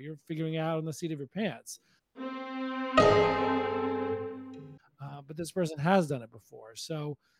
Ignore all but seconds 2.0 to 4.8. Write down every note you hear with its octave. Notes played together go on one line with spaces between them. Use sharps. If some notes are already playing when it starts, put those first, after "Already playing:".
C4
G2 G#4 A4 D#5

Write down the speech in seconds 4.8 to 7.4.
uh, but this person has done it before, so